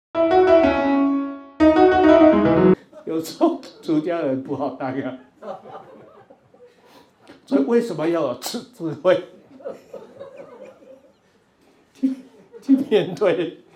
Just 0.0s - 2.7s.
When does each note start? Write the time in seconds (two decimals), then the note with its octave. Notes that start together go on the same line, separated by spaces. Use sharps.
0.15 E4
0.31 F#4
0.47 E4
0.63 C#4
1.60 D#4
1.76 F#4
1.92 F#4
2.03 D#4
2.09 E4
2.21 D#4
2.32 G#3
2.45 E3
2.56 F#3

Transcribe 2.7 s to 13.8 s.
有时候出家人不好当啊。所以为什么要有智智慧？去面对